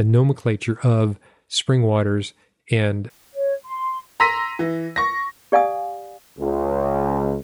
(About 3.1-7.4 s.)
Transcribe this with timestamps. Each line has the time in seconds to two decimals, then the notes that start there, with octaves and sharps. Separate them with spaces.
3.34 C#5
3.66 C6
4.20 A#5 C6 E6 A#6 B6 D#7
4.59 E3
4.96 C#6 A#6
5.52 G4 D5 F5 G#5 D#6
6.39 C#2